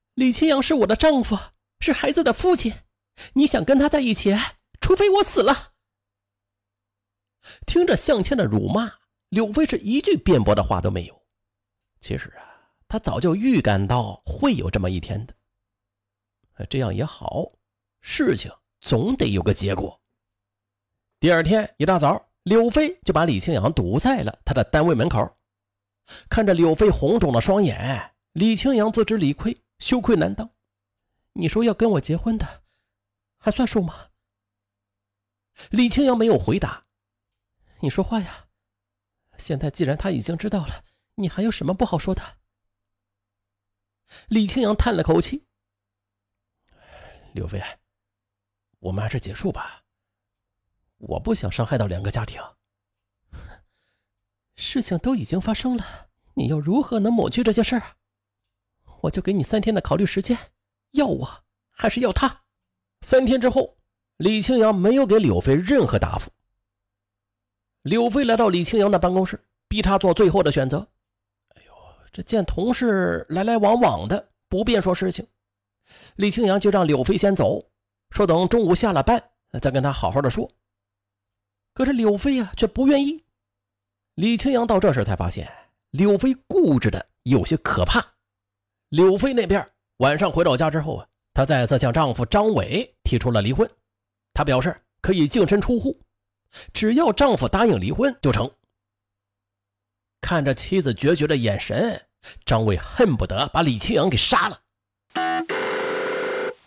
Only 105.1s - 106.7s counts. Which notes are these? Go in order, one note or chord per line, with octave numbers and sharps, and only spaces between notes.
E4 F#5
G4 A4 B4 C5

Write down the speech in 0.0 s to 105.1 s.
李清扬是我的丈夫，是孩子的父亲，你想跟他在一起，除非我死了。听着向倩的辱骂，柳飞是一句辩驳的话都没有。其实啊，他早就预感到会有这么一天的。这样也好，事情总得有个结果。第二天一大早，柳飞就把李清扬堵在了他的单位门口。看着柳飞红肿的双眼，李清扬自知理亏，羞愧难当。你说要跟我结婚的，还算数吗？李清扬没有回答。你说话呀！现在既然他已经知道了，你还有什么不好说的？李清扬叹了口气：“柳飞，我们还是结束吧。”我不想伤害到两个家庭。事情都已经发生了，你又如何能抹去这些事儿？我就给你三天的考虑时间，要我还是要他？三天之后，李青阳没有给柳飞任何答复。柳飞来到李青阳的办公室，逼他做最后的选择。哎呦，这见同事来来往往的，不便说事情。李青阳就让柳飞先走，说等中午下了班再跟他好好的说。可是柳飞呀，却不愿意。李清阳到这时才发现，柳飞固执的有些可怕。柳飞那边晚上回到家之后啊，她再次向丈夫张伟提出了离婚。她表示可以净身出户，只要丈夫答应离婚就成。看着妻子决绝的眼神，张伟恨不得把李清阳给杀了。